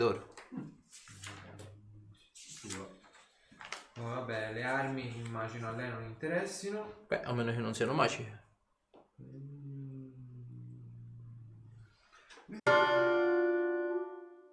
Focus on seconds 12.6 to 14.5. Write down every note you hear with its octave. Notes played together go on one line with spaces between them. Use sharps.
D4 F4 F#4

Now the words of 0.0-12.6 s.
d'oro. Oh, vabbè, le armi immagino a lei non interessino. Beh, a meno che non siano magiche. Mi